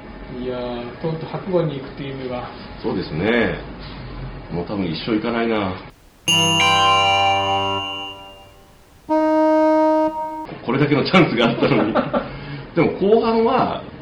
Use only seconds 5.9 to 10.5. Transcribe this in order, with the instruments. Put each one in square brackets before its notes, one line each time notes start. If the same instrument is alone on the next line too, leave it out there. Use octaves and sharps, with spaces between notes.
[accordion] G2 G3 [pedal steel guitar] E3 [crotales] F7 F#7
[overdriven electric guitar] G5 [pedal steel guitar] C6
[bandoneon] D#4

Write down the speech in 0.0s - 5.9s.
いやーとうとう白馬に行くっていう夢がそうですね。もう多分一生行かないな。